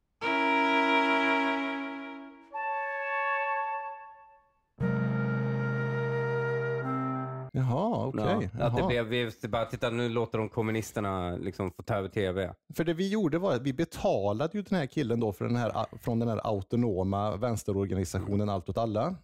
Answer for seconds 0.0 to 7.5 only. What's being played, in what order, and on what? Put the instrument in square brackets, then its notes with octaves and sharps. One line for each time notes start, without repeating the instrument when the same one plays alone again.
[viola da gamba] C#4 E4 A#4
[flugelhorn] C#5 [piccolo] A5
[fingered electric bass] C3 F#3 G#3 [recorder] A#4
[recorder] C4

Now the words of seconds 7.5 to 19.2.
Jaha, okej. Ja, att det blev, vi bara, titta nu låter de kommunisterna liksom få ta över tv. För det vi gjorde var att vi betalade ju den här killen då för den här, från den här autonoma vänsterorganisationen Allt åt alla.